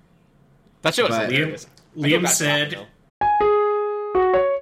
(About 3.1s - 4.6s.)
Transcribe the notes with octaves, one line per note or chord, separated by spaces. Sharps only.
G#5
G#4
F#4
C#5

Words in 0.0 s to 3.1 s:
That shit was But- hilarious. Liam, I Liam back said that,